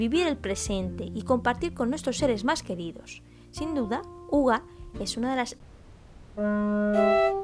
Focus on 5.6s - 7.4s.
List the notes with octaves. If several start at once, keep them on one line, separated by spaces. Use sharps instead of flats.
G#3
G4 E5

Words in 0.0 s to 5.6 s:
vivir el presente y compartir con nuestros seres más queridos. Sin duda, UGA es una de las